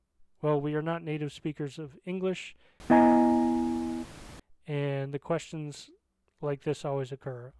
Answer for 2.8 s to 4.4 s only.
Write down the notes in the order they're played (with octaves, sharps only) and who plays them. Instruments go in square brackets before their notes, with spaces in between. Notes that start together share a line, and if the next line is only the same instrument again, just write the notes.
[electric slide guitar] B3 E4 D#5 G#5 A#5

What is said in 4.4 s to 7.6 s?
and the questions like this always occur.